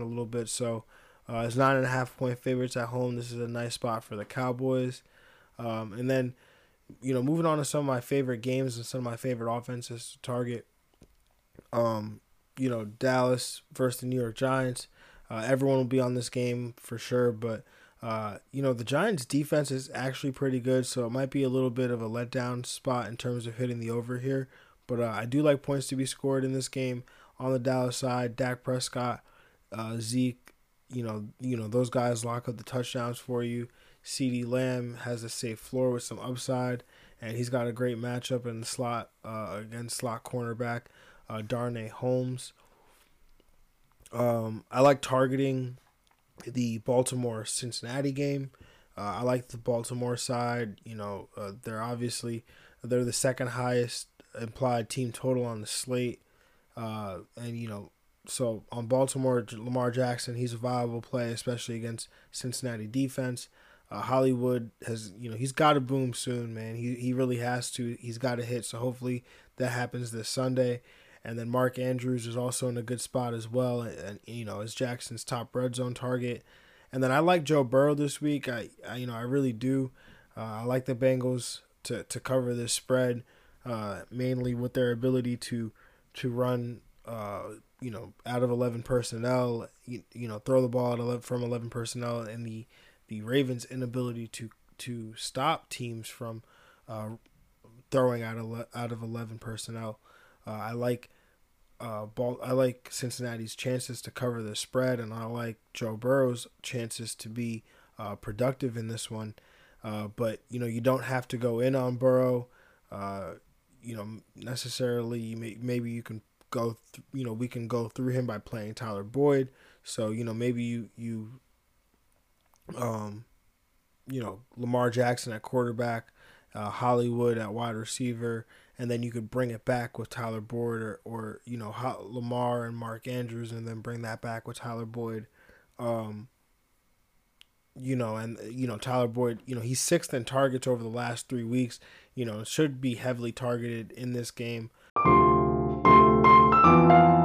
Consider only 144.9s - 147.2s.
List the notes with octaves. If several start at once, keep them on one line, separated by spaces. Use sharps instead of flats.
D6
D2 C3 F3 A3 C6
D2 C3 F3 A3 C6
C6
E6
F2 E3 B3 F4 D6
F5